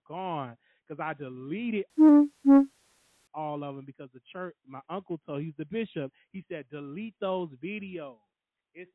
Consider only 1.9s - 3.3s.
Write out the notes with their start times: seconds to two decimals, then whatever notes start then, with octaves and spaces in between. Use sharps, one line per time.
1.98 D#4
2.09 D4
2.46 C#4